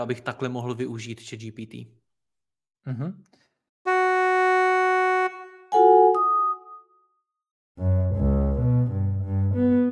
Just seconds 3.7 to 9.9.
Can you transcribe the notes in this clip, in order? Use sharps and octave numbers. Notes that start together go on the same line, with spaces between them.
F#4
F4 F#4 A4 F#5 G#5
D#6
F#2
C#2
B2
G2
G2
B3